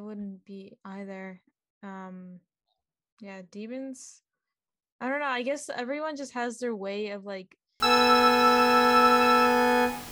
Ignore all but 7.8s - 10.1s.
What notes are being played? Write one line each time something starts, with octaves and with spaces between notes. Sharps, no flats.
B3 A4 G#5 E6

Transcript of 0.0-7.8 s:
wouldn't be either. Um yeah, demons. I don't know. I guess everyone just has their way of like